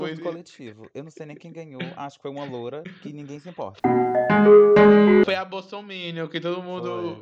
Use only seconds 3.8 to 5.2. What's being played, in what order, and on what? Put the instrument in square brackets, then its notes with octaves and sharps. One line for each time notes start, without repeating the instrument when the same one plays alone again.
[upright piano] B2 [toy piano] F#5
[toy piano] D#5
[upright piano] G#3
[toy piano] G#4
[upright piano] G#3 [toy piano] D5
[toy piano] F#4